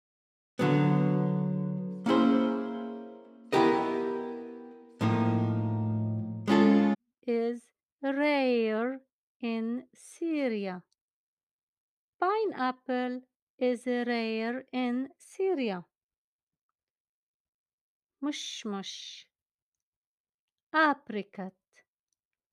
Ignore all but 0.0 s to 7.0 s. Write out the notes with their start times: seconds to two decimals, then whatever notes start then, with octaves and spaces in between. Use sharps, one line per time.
0.59 D3 F#3 B3
2.06 A#3 C#4 E4 G#4 C5
3.53 B3 E4 G4 A#4 D#5
5.01 A2 F3 A#3 D#4
6.48 G#3 C#4 F4 A4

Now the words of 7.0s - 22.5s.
is rare in Syria pineapple is rare in Syria مشمش apricot